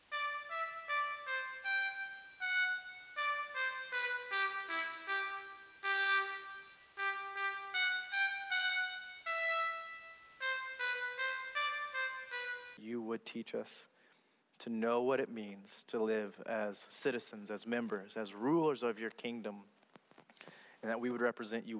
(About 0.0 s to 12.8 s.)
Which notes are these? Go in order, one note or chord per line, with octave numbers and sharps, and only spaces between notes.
D5
E5
D5
C5
G5
F#5
D5
C5
B4
G4
E4
G4
G4
G4
G4
F#5
G5
F#5
E5
C5
B4
C5
D5
C5
B4